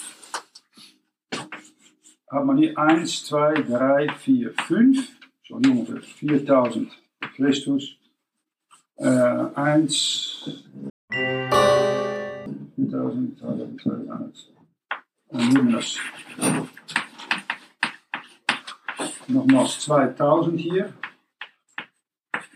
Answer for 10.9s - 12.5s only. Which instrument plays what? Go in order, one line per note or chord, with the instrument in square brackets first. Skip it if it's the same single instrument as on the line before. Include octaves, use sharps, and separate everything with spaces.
[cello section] C3 G4 [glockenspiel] B6 F7
[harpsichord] G#3 F#4 [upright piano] D5 D6